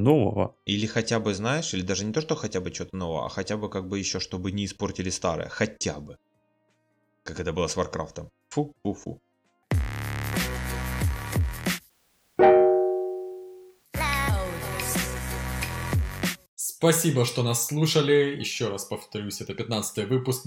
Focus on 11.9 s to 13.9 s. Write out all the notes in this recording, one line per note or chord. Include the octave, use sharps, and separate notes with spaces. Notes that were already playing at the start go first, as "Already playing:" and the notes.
F#4 A#4 D#5 G5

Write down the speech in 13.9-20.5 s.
Спасибо, что нас слушали. Еще раз повторюсь, это 15 выпуск.